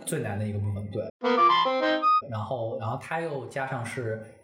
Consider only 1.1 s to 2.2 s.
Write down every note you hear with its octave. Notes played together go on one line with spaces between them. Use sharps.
A#3 B3
F4 D6
A5 B5 C6
C4
C4 D#4 G5
D#6